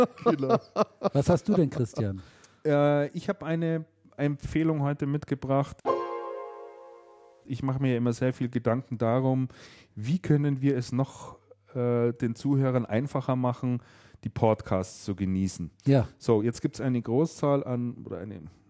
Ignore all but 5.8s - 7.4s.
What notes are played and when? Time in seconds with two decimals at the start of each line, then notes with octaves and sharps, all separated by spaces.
5.85 F4 G#4 A#4 C5 C#5 C6